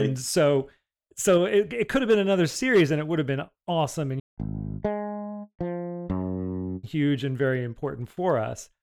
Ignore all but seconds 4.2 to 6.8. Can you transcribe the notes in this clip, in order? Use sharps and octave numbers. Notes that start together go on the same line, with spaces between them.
G#1
G#3
F3
F#2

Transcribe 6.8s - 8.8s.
huge and very important for us.